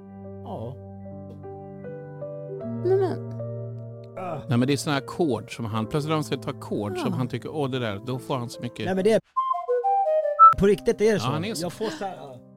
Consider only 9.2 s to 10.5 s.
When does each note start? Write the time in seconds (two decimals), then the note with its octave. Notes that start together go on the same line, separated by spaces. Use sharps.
9.36 C6
9.53 F5
9.68 B4
9.83 G5
10.04 D#5
10.22 D5
10.38 E6